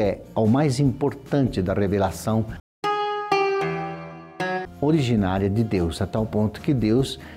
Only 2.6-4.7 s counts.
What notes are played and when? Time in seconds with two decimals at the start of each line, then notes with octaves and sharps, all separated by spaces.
2.84 G#4
3.32 G4
3.61 E2
4.40 F#3